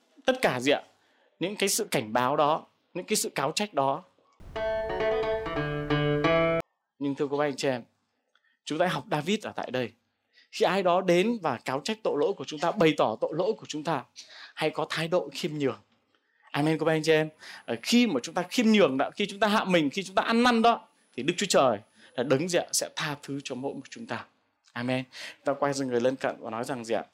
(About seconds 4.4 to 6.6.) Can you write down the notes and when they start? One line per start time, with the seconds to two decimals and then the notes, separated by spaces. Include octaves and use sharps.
4.56 A3
4.89 F#3
5.00 A3
5.11 B3
5.23 A3
5.46 E3
5.56 D3
5.90 D3
6.24 E3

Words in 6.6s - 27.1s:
Nhưng thưa cô bác anh chị em, chúng ta học David ở tại đây. Khi ai đó đến và cáo trách tội lỗi của chúng ta, bày tỏ tội lỗi của chúng ta, hay có thái độ khiêm nhường amen của anh chị em khi mà chúng ta khiêm nhường đó khi chúng ta hạ mình, khi chúng ta ăn năn đó, thì đức chúa trời là đấng dạ sẽ tha thứ cho mỗi một chúng ta. Amen. Ta quay sang người lân cận và nói rằng gì ạ?